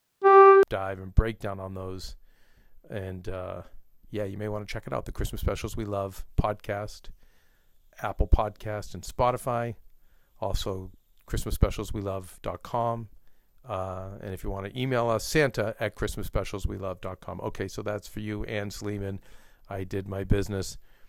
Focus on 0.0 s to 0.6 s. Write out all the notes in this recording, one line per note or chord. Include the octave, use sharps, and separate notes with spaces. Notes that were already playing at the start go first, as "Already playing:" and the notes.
G4